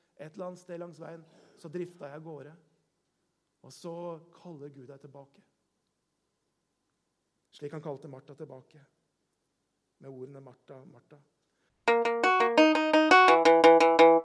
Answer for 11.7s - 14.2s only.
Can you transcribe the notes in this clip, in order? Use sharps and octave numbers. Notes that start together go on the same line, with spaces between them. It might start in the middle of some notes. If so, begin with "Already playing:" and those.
A#3
A#3
F#4
A#3
D#4
D#4
D#4
F#4
E3
E3
E3
E3
E3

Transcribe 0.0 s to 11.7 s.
Et eller annet sted langs veien så drifta jeg av gårde. Og så kaller Gud deg tilbake. Slik han kalte Martha tilbake, med ordene 'Martha, Martha'.